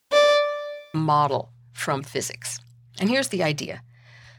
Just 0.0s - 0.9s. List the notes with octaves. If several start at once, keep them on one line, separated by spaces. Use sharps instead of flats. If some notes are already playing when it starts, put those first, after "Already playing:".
D5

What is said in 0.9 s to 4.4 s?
model from physics. And here's the idea.